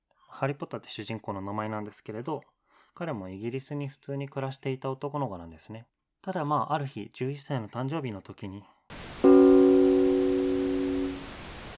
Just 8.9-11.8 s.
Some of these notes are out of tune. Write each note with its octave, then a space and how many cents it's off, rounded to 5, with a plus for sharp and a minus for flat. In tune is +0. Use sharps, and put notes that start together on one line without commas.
C#4 +0 F#4 +15 B4 +5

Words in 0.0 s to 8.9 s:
ハリーポッターって主人公の名前なんですけれど、彼もイギリスに普通に暮らしていた男の子なんですね。ただまあ、ある日、11歳の誕生日の時に、